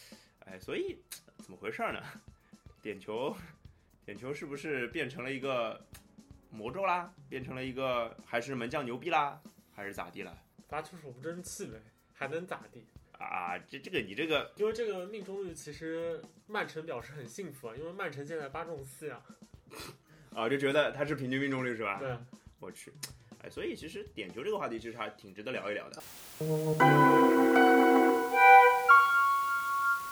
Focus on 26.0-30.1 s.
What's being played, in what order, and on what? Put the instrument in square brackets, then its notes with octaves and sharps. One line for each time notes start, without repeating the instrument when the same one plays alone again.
[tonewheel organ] D#3
[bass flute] D3 [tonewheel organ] C4 E4 F#4 [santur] B4 G5
[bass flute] A#4
[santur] F#5
[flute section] B4 G5
[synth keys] C#6 F6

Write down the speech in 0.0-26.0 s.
哎，所以怎么回事呢？点球，点球是不是变成了一个魔咒啦？变成了一个还是门将牛逼啦？还是咋地了？罚球手不争气呗，还能咋地？啊，这这个你这个因为这个命中率其实曼城表示很幸福啊，因为曼城现在八中四呀。啊，就觉得他是平均命中率是吧？对，啊我去，哎，所以其实点球这个话题其实还挺值得聊一聊的。